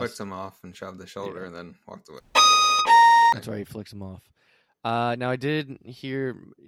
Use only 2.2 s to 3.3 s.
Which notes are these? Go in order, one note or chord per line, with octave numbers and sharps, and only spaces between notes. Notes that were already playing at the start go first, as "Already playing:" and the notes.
D#6
A#5